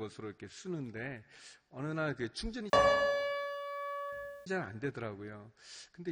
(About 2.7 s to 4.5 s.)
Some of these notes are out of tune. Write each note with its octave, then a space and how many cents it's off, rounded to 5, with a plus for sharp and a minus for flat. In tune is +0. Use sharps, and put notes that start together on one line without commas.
C#5 +40